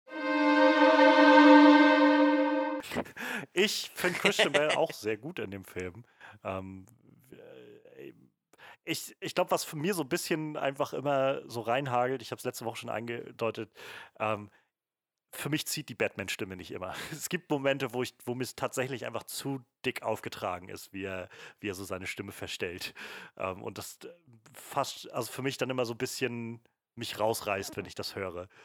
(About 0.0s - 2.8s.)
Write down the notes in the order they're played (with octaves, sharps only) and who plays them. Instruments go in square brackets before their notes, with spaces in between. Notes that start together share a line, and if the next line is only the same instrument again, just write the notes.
[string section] D4 D#4 C5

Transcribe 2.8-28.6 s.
ich finde Christian Bale auch sehr gut in dem Film. Ähm, ich, ich glaube, was für mir so ein bisschen einfach immer so reinhagelt, ich habe es letzte Woche schon angedeutet, ähm, für mich zieht die Batman-Stimme nicht immer. Es gibt Momente, wo, wo mir es tatsächlich einfach zu dick aufgetragen ist, wie er, wie er so seine Stimme verstellt. Ähm, und das äh, fast, also für mich dann immer so ein bisschen mich rausreißt, wenn ich das höre.